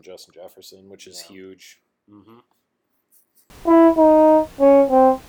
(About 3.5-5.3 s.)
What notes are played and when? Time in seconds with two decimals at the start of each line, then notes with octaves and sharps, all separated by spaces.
3.67 E4
3.97 D#4
4.60 C#4
4.90 C4